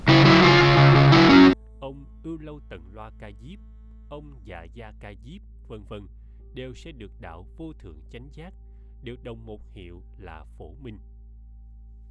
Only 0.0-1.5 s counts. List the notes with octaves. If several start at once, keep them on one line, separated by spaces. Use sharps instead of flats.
C#3 E4
F#3 E4
C#3 F4
C#3
C#3
C#3
F#3 E4
F#3 C#4